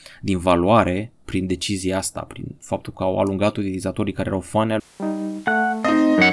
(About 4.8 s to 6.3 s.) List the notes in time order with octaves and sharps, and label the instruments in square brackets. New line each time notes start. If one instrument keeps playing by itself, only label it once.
[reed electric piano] G3 D#4
[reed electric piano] A3 [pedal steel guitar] F#5 F#6
[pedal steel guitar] C4 [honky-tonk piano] D#4 D#5
[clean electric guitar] F#2 F#5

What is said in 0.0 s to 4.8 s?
din valoare prin decizia asta, prin faptul că au alungat utilizatorii care erau fani al